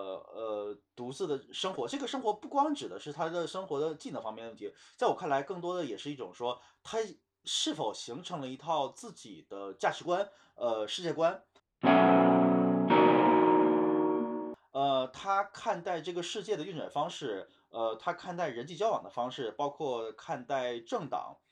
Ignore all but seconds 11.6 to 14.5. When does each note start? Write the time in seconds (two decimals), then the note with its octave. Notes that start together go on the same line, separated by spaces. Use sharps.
11.83 B2 F#3 C#4 A4 E5 F#5
12.90 A#3 D4 D#4 F#4 A#4